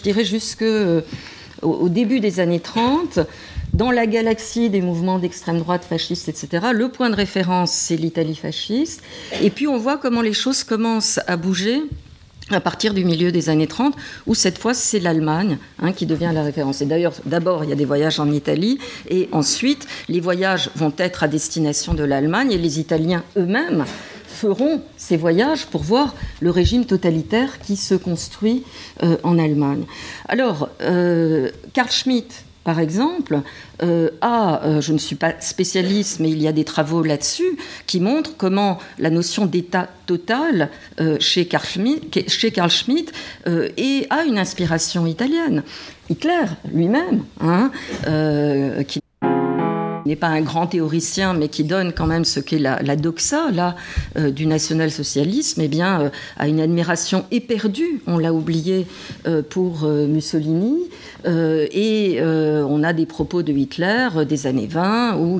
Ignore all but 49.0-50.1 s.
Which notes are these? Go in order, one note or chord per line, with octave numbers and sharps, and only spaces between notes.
C#3 F3 C4 F4 G#4
E3 G#3 E4